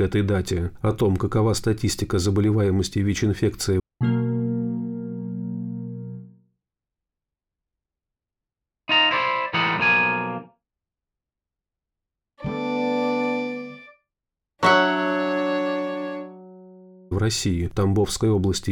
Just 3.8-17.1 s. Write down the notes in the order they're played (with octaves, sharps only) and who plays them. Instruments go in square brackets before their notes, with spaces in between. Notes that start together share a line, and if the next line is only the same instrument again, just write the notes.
[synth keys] B2 F#3 A#3 A#4
[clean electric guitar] D#4 F4 A#5
E4 C5 D5
A2 E3 G3 G#3 D#4 F#5
B1 A2 F3 A#3 G#5
[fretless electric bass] D3 G3 A3 [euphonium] B3 [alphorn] D4 [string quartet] D5
[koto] F#3 E5 F#5 [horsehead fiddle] D4 C#5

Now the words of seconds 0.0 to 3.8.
этой дате. О том, какова статистика заболеваемости ВИЧ-инфекцией